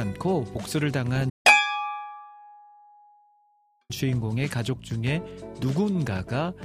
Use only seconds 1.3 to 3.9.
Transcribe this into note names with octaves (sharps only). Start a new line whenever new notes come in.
G#5 D6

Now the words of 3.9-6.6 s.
주인공의 가족 중에 누군가가